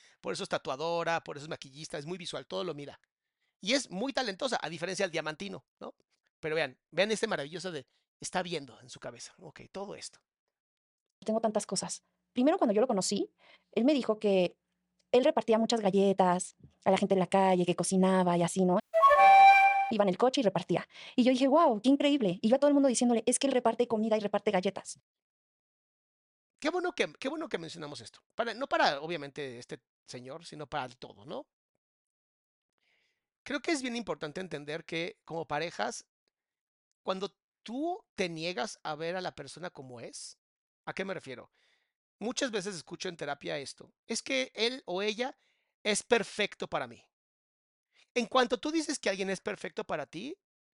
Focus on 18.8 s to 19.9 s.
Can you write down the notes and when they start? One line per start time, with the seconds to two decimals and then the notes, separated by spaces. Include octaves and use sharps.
18.94 E5
19.02 C#6
19.09 D5
19.17 G5